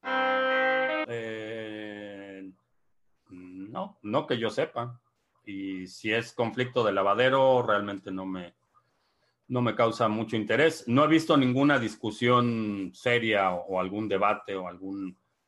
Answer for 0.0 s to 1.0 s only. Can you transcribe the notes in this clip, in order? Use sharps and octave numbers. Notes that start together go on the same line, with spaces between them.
G2 C4
D#3
D#4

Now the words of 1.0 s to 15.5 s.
Eh, no, no que yo sepa. Y si es conflicto de lavadero, realmente no me, no me causa mucho interés. No he visto ninguna discusión seria o, algún debate o algún